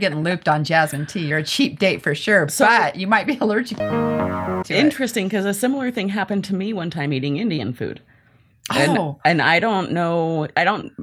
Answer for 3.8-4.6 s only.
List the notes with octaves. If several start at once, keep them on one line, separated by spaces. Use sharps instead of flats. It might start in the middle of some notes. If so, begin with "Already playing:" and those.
Already playing: G#2 D#5
D#3 A#3
F#2
F#3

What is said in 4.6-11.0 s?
to it. Interesting because a similar thing happened to me one time eating Indian food. And, Oh. and I don't know I don't